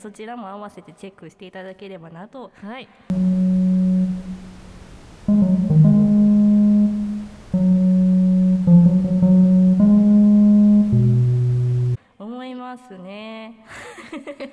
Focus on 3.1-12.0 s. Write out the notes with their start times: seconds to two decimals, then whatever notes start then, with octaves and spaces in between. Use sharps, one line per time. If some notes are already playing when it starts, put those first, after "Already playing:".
Already playing: F#3
5.28 G#3
5.42 F#3
5.70 D#3
5.84 G#3
7.54 F#3
8.67 F3
8.86 F#3
9.04 F#3
9.22 F#3
9.80 G#3
10.92 B2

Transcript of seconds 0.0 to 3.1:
そちらも合わせてチェックしていただければなとはい。